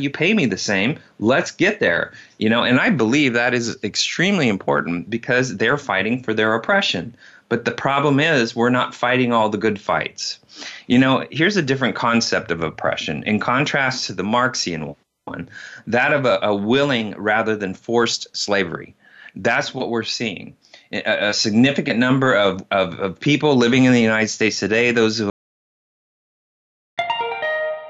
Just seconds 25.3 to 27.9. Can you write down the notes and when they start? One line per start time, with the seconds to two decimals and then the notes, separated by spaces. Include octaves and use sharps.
26.99 F5
27.10 A#5
27.21 A#4
27.31 G5
27.42 D#5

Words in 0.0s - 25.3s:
You pay me the same. Let's get there. You know, and I believe that is extremely important because they're fighting for their oppression. But the problem is, we're not fighting all the good fights. You know, here's a different concept of oppression. In contrast to the Marxian one that of a, a willing rather than forced slavery. That's what we're seeing. A, significant number of, of, of, people living in the United States today, those who